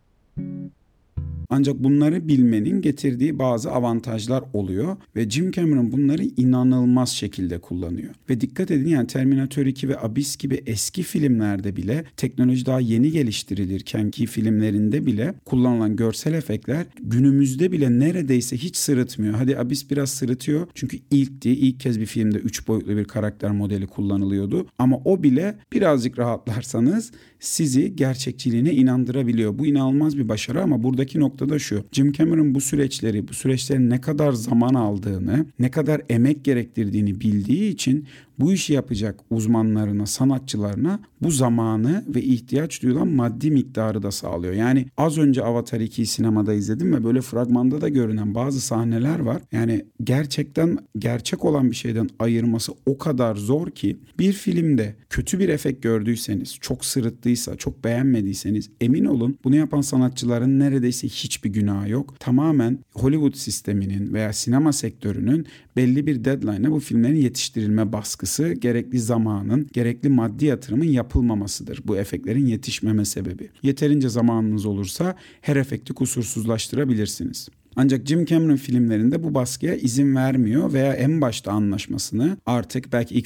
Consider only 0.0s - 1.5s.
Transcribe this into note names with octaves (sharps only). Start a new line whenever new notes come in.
D3 F#3 C#4
E2 C#3 E3